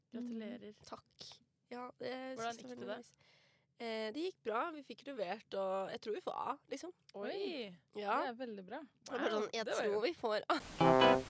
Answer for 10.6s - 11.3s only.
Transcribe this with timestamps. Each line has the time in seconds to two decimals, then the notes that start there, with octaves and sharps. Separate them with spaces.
10.81 C3 E3
11.01 G3 B3 E4 B4